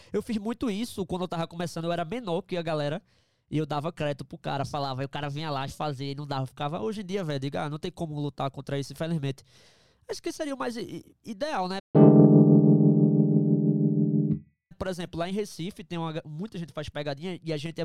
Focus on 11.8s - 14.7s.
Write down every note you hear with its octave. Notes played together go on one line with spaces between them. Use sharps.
D3 E3 G#3 A3 D4 G4